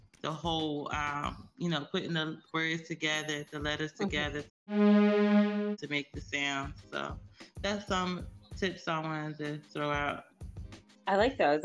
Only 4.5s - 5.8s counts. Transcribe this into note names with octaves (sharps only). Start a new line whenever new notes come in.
G#3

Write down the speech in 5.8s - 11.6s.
to make the sound. So that's some tips I wanted to throw out. I like those.